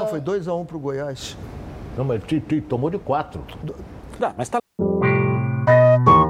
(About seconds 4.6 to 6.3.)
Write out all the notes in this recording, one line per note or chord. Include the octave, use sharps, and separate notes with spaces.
F2 G3
A2 C3 G4
B2 D#5 B5 A6 A#6
D#2 E3 C6 C#6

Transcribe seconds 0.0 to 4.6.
Não, foi 2x1 um para o Goiás. Não, mas tomou de quatro. Não, mas está